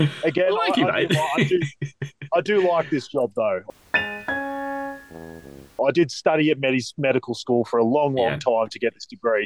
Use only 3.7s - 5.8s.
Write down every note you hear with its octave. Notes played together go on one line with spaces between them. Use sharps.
G#3 A6 D#7 F7
C#4 G#6
E2
C#2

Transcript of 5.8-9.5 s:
I did study at medis medical school for a long, long Yeah. time to get this degree.